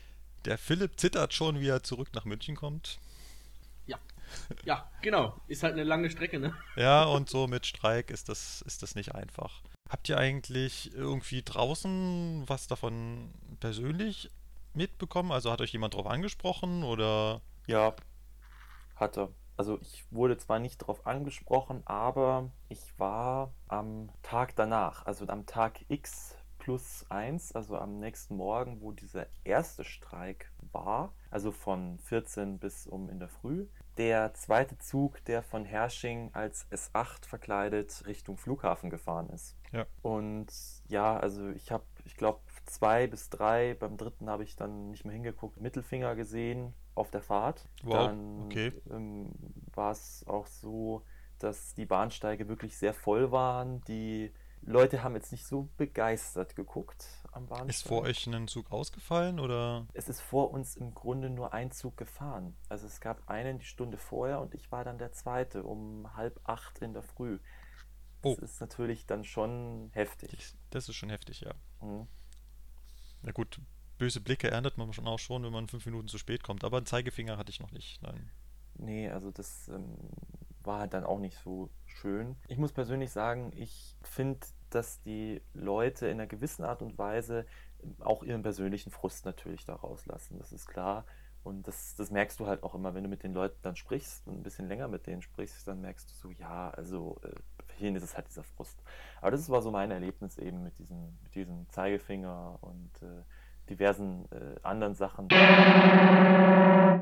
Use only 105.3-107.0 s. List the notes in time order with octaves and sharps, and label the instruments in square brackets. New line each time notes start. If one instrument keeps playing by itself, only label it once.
[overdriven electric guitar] F#3 G3